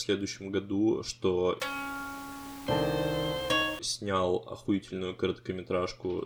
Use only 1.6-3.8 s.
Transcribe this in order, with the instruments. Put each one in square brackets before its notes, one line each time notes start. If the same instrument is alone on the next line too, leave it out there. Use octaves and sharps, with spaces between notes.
[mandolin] C#4
[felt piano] C2 A4 A5 [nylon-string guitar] D#3 C4 D4 [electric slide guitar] C5
[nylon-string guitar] D#4 [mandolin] C#5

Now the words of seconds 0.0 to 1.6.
следующем году, что